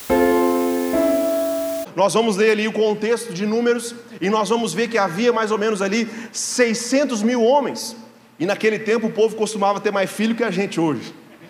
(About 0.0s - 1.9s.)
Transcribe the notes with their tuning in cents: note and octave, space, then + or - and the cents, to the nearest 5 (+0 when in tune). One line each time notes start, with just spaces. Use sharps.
C4 +0 F4 +0 A4 -25
C#4 +35 E4 +0